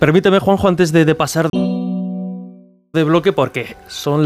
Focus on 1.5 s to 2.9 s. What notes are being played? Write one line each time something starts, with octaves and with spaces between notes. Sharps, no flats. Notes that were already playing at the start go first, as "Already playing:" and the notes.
F#3 B3 D5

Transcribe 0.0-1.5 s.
permíteme Juanjo, antes de, pasar